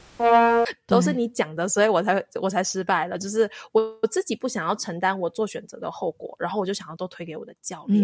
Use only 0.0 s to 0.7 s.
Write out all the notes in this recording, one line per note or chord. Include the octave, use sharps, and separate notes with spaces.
A#3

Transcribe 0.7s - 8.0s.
都是你讲的，所以我才我才失败了。就是我我自己不想要承担我做选择的后果，然后我就想要都推给我的教练。